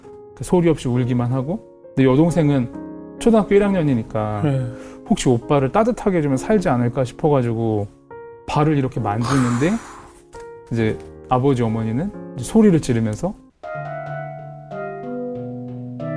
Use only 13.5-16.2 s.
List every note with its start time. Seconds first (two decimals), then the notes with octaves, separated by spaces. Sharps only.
13.63 D#5 F5
13.75 D3
13.85 E5 F#5
14.06 D3 E5 F#5
14.39 D3
14.71 G3 D#5 F5
15.03 B3
15.35 B2
15.68 B2
16.00 D#3 D5 E5